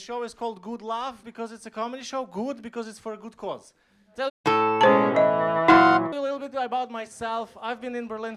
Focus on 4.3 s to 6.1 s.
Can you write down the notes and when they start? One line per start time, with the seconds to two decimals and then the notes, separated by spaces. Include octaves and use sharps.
4.46 A2 A4
4.81 B2 G#3 C#4 C5 A5
5.16 E3 D#5
5.68 A#2 F#3 E4 F5 F#5 C6